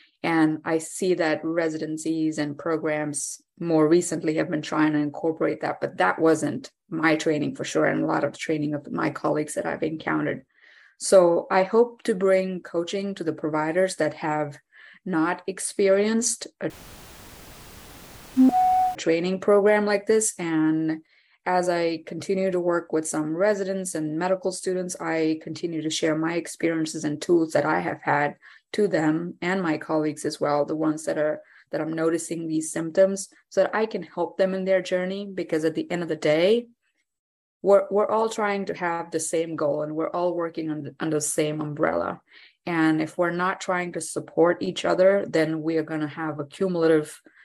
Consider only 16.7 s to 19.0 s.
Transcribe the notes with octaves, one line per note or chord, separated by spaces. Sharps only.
C4
F#5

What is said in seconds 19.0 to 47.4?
training program like this and as I continue to work with some residents and medical students, I continue to share my experiences and tools that I have had to them and my colleagues as well, the ones that are that I'm noticing these symptoms so that I can help them in their journey because at the end of the day, we're we're all trying to have the same goal and we're all working under, under the same umbrella. And if we're not trying to support each other, then we are going to have a cumulative